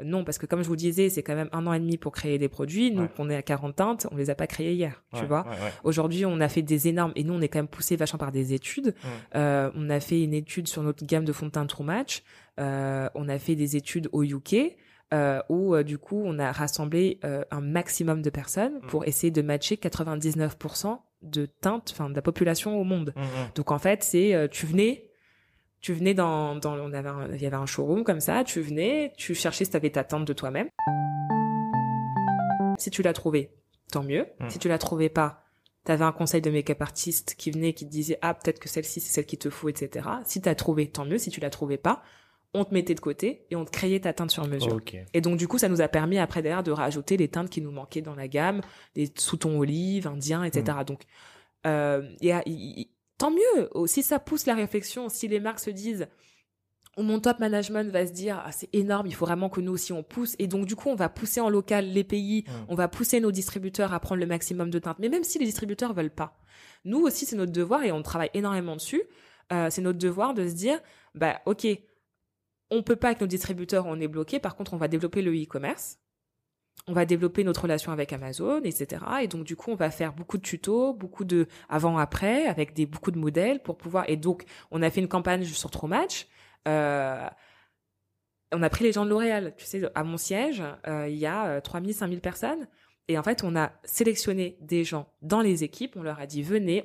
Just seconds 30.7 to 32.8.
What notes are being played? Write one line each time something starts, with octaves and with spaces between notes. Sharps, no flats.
A5
D3 G5
A3 A5
C3 A5
G3 A5
G5
F5
G5
G3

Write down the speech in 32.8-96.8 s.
Si tu l'as trouvée, tant mieux. Mm. Si tu la trouvais pas, t'avais un conseil de make-up artiste qui venait, qui te disait ah peut-être que celle-ci c'est celle qui te faut, etc. Si t'as trouvé, tant mieux. Si tu la trouvais pas, on te mettait de côté et on te créait ta teinte sur mesure. Et donc du coup, ça nous a permis après derrière de rajouter les teintes qui nous manquaient dans la gamme, des sous-tons olive, indiens, etc. Donc euh, il y a- il- il- tant mieux. Oh, Si ça pousse la réflexion, si les marques se disent mon top management va se dire ah, c'est énorme, il faut vraiment que nous aussi on pousse et donc du coup on va pousser en local les pays, Mm. on va pousser nos distributeurs à prendre le maximum de teintes. Mais même si les distributeurs veulent pas, nous aussi c'est notre devoir et on travaille énormément dessus. euh, c'est notre devoir de se dire bah ok on peut pas avec nos distributeurs, on est bloqué. Par contre, on va développer le e-commerce. On va développer notre relation avec Amazon, etc. Et donc, du coup, on va faire beaucoup de tutos, beaucoup de avant-après, avec des beaucoup de modèles pour pouvoir. Et donc, on a fait une campagne sur Tromatch. Euh, on a pris les gens de L'Oréal. Tu sais, à mon siège, euh, il y a euh, 3000, 5000 personnes. Et en fait, on a sélectionné des gens dans les équipes. On leur a dit, venez.